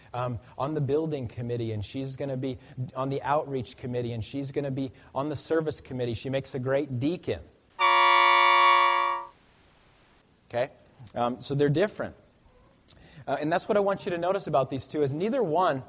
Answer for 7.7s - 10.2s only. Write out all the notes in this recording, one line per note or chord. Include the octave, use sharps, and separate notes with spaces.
F4 C#5 A#5 B5 C#6 D6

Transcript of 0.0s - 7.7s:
um, on the building committee, and she's going to be on the outreach committee, and she's going to be on the service committee. She makes a great deacon.